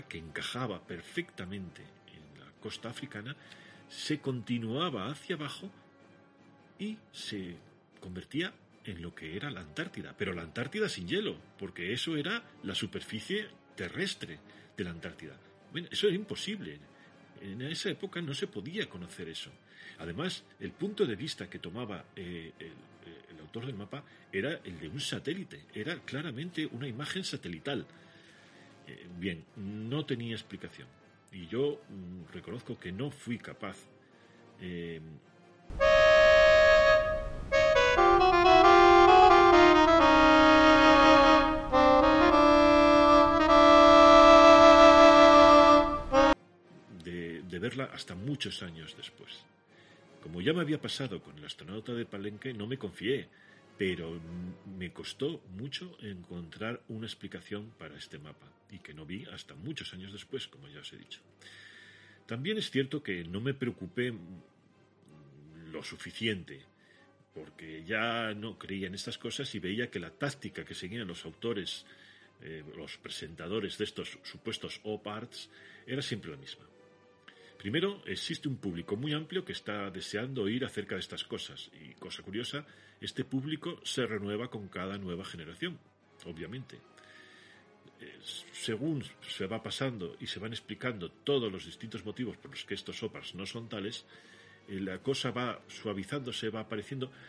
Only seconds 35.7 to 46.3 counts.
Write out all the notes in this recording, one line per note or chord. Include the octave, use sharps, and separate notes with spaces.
C#5 D#5
C#5 D#5
B4 C#5
F4 G4
F#4
F4
E4 F#4
F4 G4
F#4 G#4
G#4
F4 G4
D#4 F4
D#4
E4
C#4 D#4
C4 D4
C#4 D#4
F4
D4 E4
D#4
D4 E4
C#4 D#4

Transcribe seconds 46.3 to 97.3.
de, de verla hasta muchos años después. Como ya me había pasado con el astronauta de Palenque, no me confié, pero me costó mucho encontrar una explicación para este mapa y que no vi hasta muchos años después, como ya os he dicho. También es cierto que no me preocupé lo suficiente porque ya no creía en estas cosas y veía que la táctica que seguían los autores, eh, los presentadores de estos supuestos op-arts, era siempre la misma. Primero, existe un público muy amplio que está deseando oír acerca de estas cosas y, cosa curiosa, este público se renueva con cada nueva generación, obviamente. Eh, según se va pasando y se van explicando todos los distintos motivos por los que estos OPARs no son tales, eh, la cosa va suavizándose, va apareciendo,